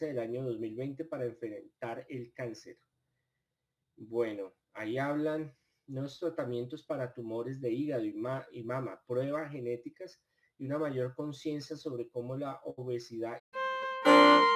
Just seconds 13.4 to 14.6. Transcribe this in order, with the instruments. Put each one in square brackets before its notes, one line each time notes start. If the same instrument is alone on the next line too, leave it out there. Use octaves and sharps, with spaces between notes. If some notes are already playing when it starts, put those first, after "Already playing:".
[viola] C5
[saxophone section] F3 C4 D4 [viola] A#4 C6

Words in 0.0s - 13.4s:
del año 2020 para enfrentar el cáncer. Bueno, ahí hablan nuevos tratamientos para tumores de hígado y, y mama, pruebas genéticas y una mayor conciencia sobre cómo la obesidad